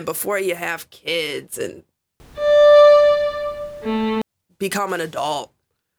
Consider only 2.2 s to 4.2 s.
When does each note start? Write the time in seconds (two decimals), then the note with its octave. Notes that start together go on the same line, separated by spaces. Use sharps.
2.38 D5
3.83 A3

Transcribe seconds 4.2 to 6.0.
become an adult.